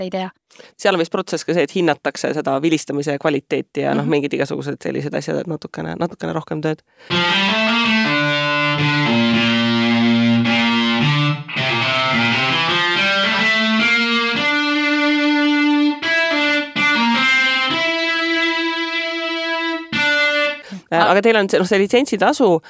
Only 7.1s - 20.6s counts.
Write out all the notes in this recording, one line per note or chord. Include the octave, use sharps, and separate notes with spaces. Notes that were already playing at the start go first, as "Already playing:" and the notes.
F3
G3
A3
A#3
A3
D3
D3
A#2
A#2
A#2
D3
C3
A#2
C3
A#2
C3
E3
F3
G3
A3
G3
A3
A#3
D4
E4
D4
D4
A#3
C4
E4
D4